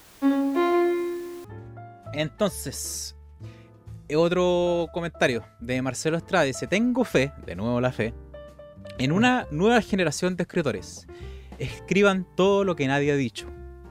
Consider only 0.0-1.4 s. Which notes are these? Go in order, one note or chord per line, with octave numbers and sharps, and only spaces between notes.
C#4
F4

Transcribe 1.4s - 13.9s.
Entonces, eh, otro comentario de Marcelo Estrada dice, tengo fe, de nuevo la fe, en una nueva generación de escritores. Escriban todo lo que nadie ha dicho.